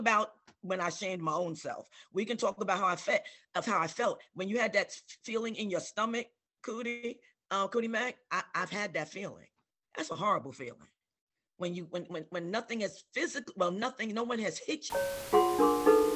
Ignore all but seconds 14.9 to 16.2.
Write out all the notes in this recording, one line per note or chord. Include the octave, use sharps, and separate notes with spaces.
C#5 A#5
F4 G#4 F#5 C6
D4 A#4 C6 D6
D#4 F#4 G#4 A4 B4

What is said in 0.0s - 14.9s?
about when I shamed my own self. We can talk about how I felt of how I felt when you had that feeling in your stomach, Cootie, uh, Cootie Mac. I, I've had that feeling. That's a horrible feeling. When you when when when nothing is physical, well, nothing, no one has hit